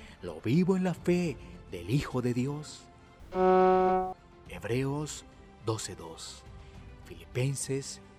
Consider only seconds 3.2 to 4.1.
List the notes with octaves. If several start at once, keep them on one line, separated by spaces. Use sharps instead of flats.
F#3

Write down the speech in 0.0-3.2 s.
lo vivo en la fe del Hijo de Dios.